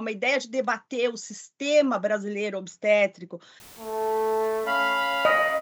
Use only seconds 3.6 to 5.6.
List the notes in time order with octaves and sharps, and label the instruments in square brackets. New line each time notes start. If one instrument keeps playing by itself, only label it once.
[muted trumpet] A3
[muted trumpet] C#4 [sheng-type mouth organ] F5 B5
[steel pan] D#5